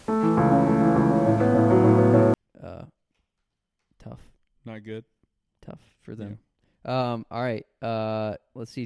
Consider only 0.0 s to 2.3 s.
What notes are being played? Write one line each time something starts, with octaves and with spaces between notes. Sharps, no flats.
A3
E3
C#2
C#3
A3
E3
C#2
C#3
A2
B3
A2
F#3
A2
B3
A2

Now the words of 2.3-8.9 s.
uh, tough, Not good. tough for them. Um, all right, uh, let's see.